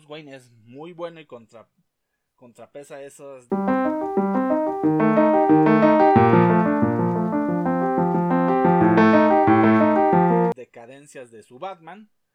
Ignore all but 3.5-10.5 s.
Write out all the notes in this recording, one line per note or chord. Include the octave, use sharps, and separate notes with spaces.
G3
C4
D#4
G4
G3
C4
D#4
G4
D#3
A3
D#4
G4
D#3
A3
D#4
G4
A#2
F3
A3
D4
A#2
F3
A3
D4
F3
C4
G4
F3
F3
C4
G4
F3
A2
A3
D#4
G4
A2
A3
D#4
G4
F3
A#3